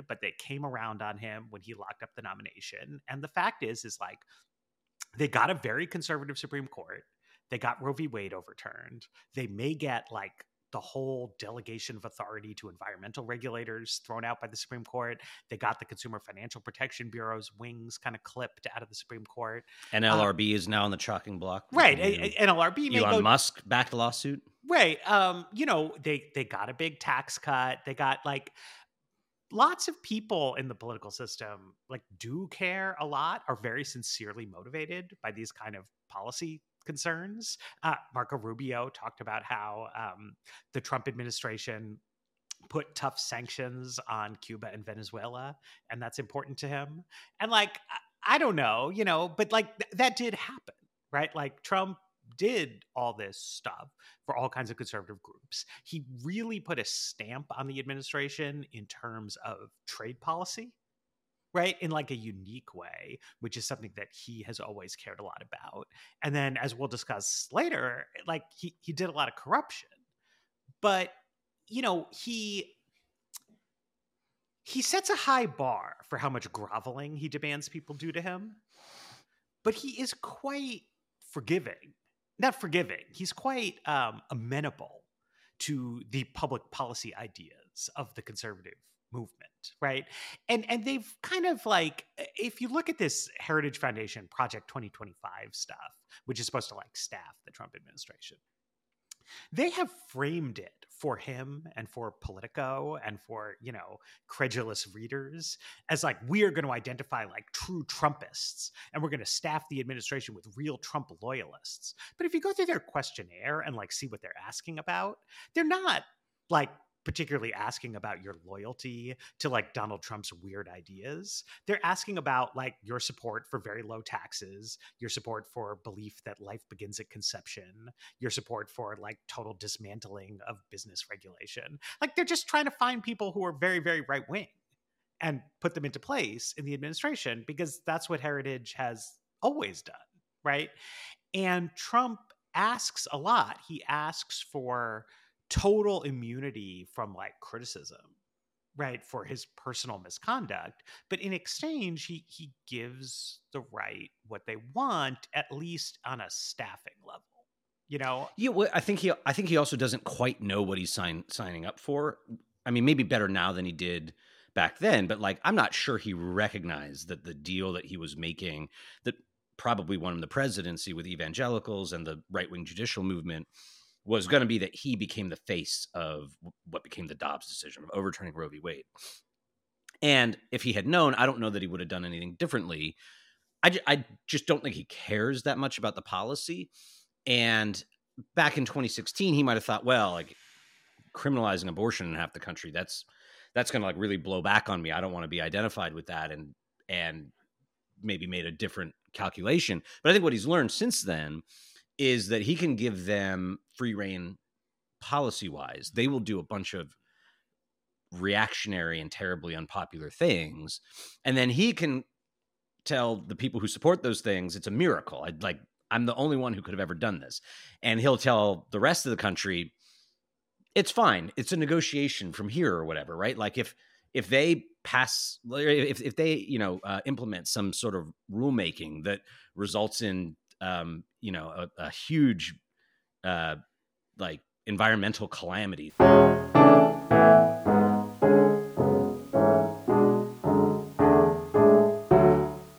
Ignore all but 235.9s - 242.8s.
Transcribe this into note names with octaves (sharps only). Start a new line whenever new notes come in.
E2 B2 G#3 C#4
C#3 E3 A3 D4
A2 E3 B3
G#2 G#3 B3
D3 G#3 C#4 G#4
F#2 C#3 G#3 B3
G#2 E3 A3 C#4
B2 G#3 D4
F#2 D3 G#3
E2 D3 A3 D4 G#4
A2 G#3 D4 G#4
D2 D3 F#3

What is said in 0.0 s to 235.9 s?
but they came around on him when he locked up the nomination. And the fact is is like they got a very conservative supreme court. They got roe v. Wade overturned. They may get like the whole delegation of authority to environmental regulators thrown out by the Supreme Court. They got the Consumer Financial Protection Bureau's wings kind of clipped out of the Supreme Court. NLRB is now on the chalking block. Right. a- a- NLRB may Elon go Musk backed lawsuit. Right. Um, you know, they they got a big tax cut. They got like lots of people in the political system like do care a lot, are very sincerely motivated by these kind of policy concerns. Uh, Marco Rubio talked about how um, the Trump administration put tough sanctions on Cuba and Venezuela, and that's important to him. And like, I, don't know, you know, but like th- that did happen, right? Like Trump did all this stuff for all kinds of conservative groups. He really put a stamp on the administration in terms of trade policy, right? In like a unique way, which is something that he has always cared a lot about. And then as we'll discuss later, like he he did a lot of corruption. But you know, he he sets a high bar for how much groveling he demands people do to him. But he is quite forgiving not forgiving. He's quite um, amenable to the public policy ideas of the conservative movement right and and they've kind of like if you look at this heritage foundation project 2025 stuff which is supposed to like staff the trump administration they have framed it for him and for Politico and for, you know, credulous readers as like, we are going to identify like true Trumpists and we're going to staff the administration with real Trump loyalists. But if you go through their questionnaire and like see what they're asking about, they're not like particularly asking about your loyalty to like Donald Trump's weird ideas. They're asking about like your support for very low taxes, your support for belief that life begins at conception, your support for like total dismantling of business regulation. Like they're just trying to find people who are very, very right wing and put them into place in the administration because that's what Heritage has always done. Right. And Trump asks a lot. He asks for total immunity from like criticism right for his personal misconduct but in exchange he he gives the right what they want at least on a staffing level you know? Yeah well, i think he i think he also doesn't quite know what he's sign, signing up for. I mean maybe better now than he did back then but like i'm not sure he recognized that the deal that he was making that probably won him the presidency with evangelicals and the right-wing judicial movement was going to be that he became the face of what became the Dobbs decision of overturning Roe v. Wade. And if he had known, I don't know that he would have done anything differently. I, I just don't think he cares that much about the policy. And back in 2016, he might have thought, well, like criminalizing abortion in half the country, that's that's going to like really blow back on me. I don't want to be identified with that, and and maybe made a different calculation. But I think what he's learned since then is that he can give them free reign policy wise. They will do a bunch of reactionary and terribly unpopular things. And then he can tell the people who support those things it's a miracle. I'd like I'm the only one who could have ever done this. And he'll tell the rest of the country it's fine. It's a negotiation from here or whatever, right? Like if if they pass if if they, you know, uh, implement some sort of rulemaking that results in um, you know, a, a huge uh, like environmental calamity